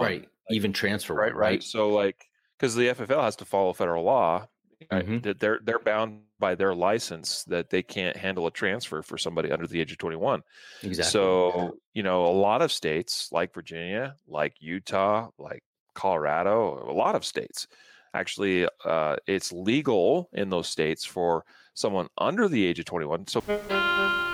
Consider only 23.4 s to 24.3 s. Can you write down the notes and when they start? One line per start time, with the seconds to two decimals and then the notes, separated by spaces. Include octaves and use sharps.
23.48 G#3
23.69 G3 F4
23.97 G3